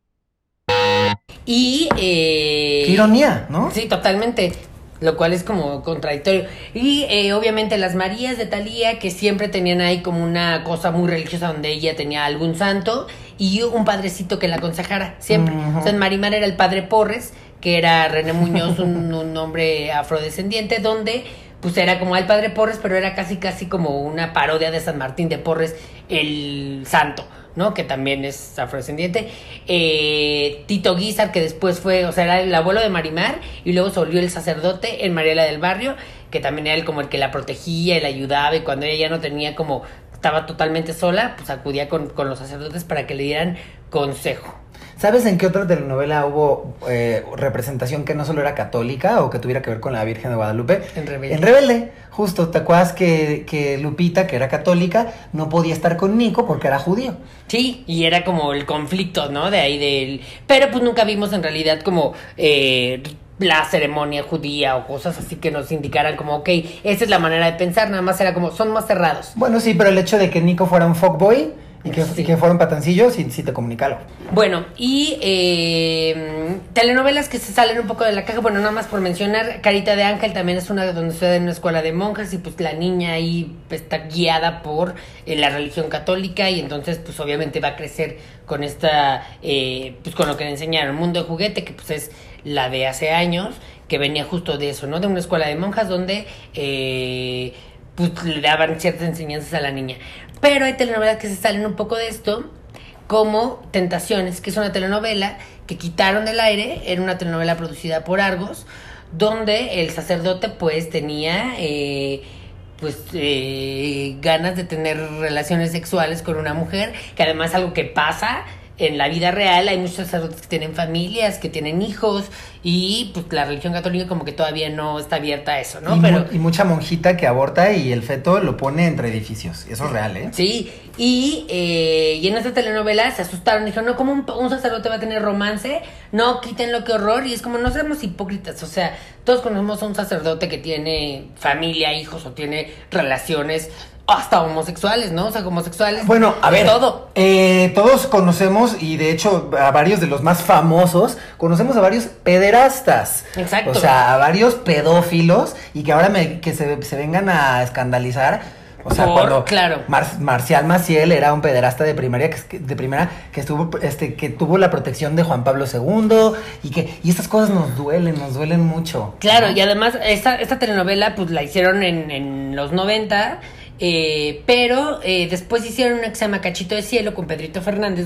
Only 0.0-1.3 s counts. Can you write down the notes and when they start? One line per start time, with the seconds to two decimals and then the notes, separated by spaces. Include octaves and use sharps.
0.69 G#2 B4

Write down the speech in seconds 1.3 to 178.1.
Y... Eh, Qué ironía, ¿no? Sí, totalmente. Lo cual es como contradictorio. Y eh, obviamente las Marías de Talía, que siempre tenían ahí como una cosa muy religiosa donde ella tenía algún santo y un padrecito que la aconsejara, siempre. Ujú. O sea, en Marimar era el padre Porres, que era René Muñoz, un, un hombre afrodescendiente, donde pues era como el padre Porres, pero era casi casi como una parodia de San Martín de Porres, el santo. ¿no? Que también es afrodescendiente. Eh, Tito Guizar, que después fue, o sea, era el abuelo de Marimar, y luego se volvió el sacerdote en Mariela del Barrio, que también era el como el que la protegía y la ayudaba, y cuando ella ya no tenía como, estaba totalmente sola, pues acudía con, con los sacerdotes para que le dieran consejo. ¿Sabes en qué otra telenovela hubo eh, representación que no solo era católica o que tuviera que ver con la Virgen de Guadalupe? En Rebelde. En Rebelde, justo. ¿Te acuerdas que, que Lupita, que era católica, no podía estar con Nico porque era judío? Sí, y era como el conflicto, ¿no? De ahí del... Pero pues nunca vimos en realidad como eh, la ceremonia judía o cosas así que nos indicaran como, ok, esa es la manera de pensar, nada más era como, son más cerrados. Bueno, sí, pero el hecho de que Nico fuera un fuckboy y que, Sí. y que fuera un patancillo, sí, sí te comunica algo. Bueno, y eh, telenovelas que se salen un poco de la caja, bueno, nada más por mencionar, Carita de Ángel también es una donde se da en una escuela de monjas y pues la niña ahí pues, está guiada por eh, la religión católica y entonces pues obviamente va a crecer con esta, eh, pues con lo que le enseñaron, Mundo de Juguete, que pues es la de hace años, que venía justo de eso, ¿no? De una escuela de monjas donde... Eh, pues le daban ciertas enseñanzas a la niña. Pero hay telenovelas que se salen un poco de esto, como Tentaciones, que es una telenovela que quitaron del aire, era una telenovela producida por Argos, donde el sacerdote pues tenía eh, pues eh, ganas de tener relaciones sexuales con una mujer, que además algo que pasa en la vida real, hay muchos sacerdotes que tienen familias, que tienen hijos, y pues la religión católica como que todavía no está abierta a eso, ¿no? y, mu- Pero y mucha monjita que aborta y el feto lo pone entre edificios. Eso es real, ¿eh? Sí, y, eh, y en esta telenovela se asustaron, dijeron, no, ¿cómo un, un sacerdote va a tener romance? No, quítenlo, qué horror. Y es como, no seamos hipócritas, o sea, todos conocemos a un sacerdote que tiene familia, hijos o tiene relaciones hasta homosexuales, ¿no? O sea, homosexuales. Bueno, a ver, Todo. eh, todos conocemos, y de hecho a varios de los más famosos, conocemos a varios pederastas. Exacto. O sea, a varios pedófilos, y que ahora me, que se, se vengan a escandalizar. O sea, Por- cuando claro. Mar- Marcial Maciel era un pederasta de primaria que, que- de primera que estuvo este que tuvo la protección de Juan Pablo II y que y estas cosas nos duelen, nos duelen mucho. Claro, ¿no? y además esta, esta telenovela pues la hicieron en, en los 90, eh, pero eh, después hicieron una que se llama Cachito de Cielo con Pedrito Fernández,